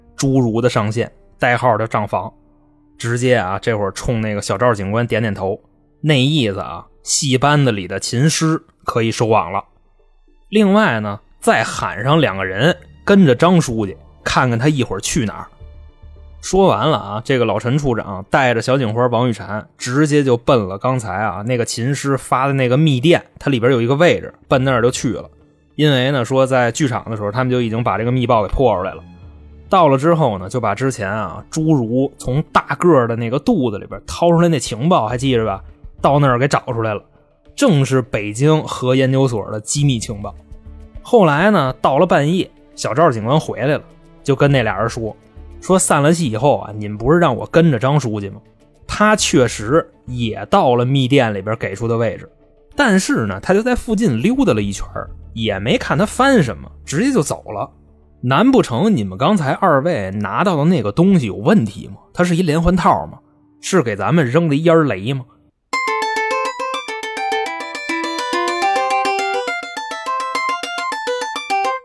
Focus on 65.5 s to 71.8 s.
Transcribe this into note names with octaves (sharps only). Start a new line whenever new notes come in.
C6
A4
A5
A4
C5
B5
C5
D6
A4
A4
G5
A4
E4
D5
D5
E4
D5
B4
F4
D5
G4
C5
G4
G4
F5
B4
F5
F5
A5
E5
C5
E5
C6
F5
F5
C6
A5
B4
A5
D6
G4
C5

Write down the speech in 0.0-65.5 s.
侏儒的上线，代号叫账房。直接啊，这会儿冲那个小赵警官点点头，那意思啊，戏班子里的琴师可以收网了。另外呢，再喊上两个人跟着张书记，看看他一会儿去哪儿。说完了啊，这个老陈处长带着小警花王玉婵，直接就奔了刚才啊那个琴师发的那个密电，它里边有一个位置，奔那儿就去了。因为呢，说在剧场的时候，他们就已经把这个密报给破出来了。到了之后呢，就把之前啊侏儒从大个儿的那个肚子里边掏出来那情报，还记着吧？到那儿给找出来了。正是北京核研究所的机密情报。后来呢，到了半夜，小赵警官回来了，就跟那俩人说：“说散了戏以后啊，你们不是让我跟着张书记吗？他确实也到了密电里边给出的位置，但是呢，他就在附近溜达了一圈，也没看他翻什么，直接就走了。难不成你们刚才二位拿到的那个东西有问题吗？它是一连环套吗？是给咱们扔的一烟雷吗？”